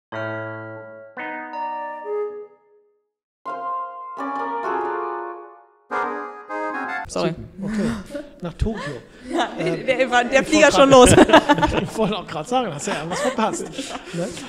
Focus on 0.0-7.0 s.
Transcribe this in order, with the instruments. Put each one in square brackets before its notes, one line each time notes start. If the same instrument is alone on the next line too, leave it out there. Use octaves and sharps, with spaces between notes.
[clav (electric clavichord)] A2 [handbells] C#5 E5 F6
[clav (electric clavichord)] B3 D#4
[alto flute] D5 [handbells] A#5
[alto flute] G#4
[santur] C5 F5 C6
B3 C#4 D5
A#4 D5
F4 F#4 G#4 A4
D5 A#5
[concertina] B3 D4 G#4 A#4 C5
G#4
D#4 G#4 C5
C4 C#4 F#4 C5 C#5 G#5
F5 F#5 A5